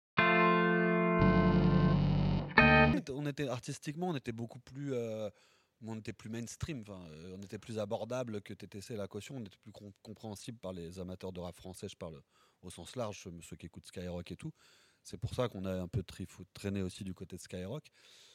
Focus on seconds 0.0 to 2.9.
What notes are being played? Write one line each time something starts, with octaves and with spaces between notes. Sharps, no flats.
F3 A3 F4
G1 D3 F#3
D2 A#3 A4 D#5 G5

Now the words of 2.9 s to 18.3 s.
on était, on était- artistiquement, on était beaucoup plus, euh, on était plus mainstream. Enfin, euh, on était plus abordable que TTC et la caution. On était plus com- compréhensible par les amateurs de rap français. Je parle au sens large, ceux, qui écoutent Skyrock et tout. C'est pour ça qu'on a un peu trifou- traîné aussi du côté de Skyrock.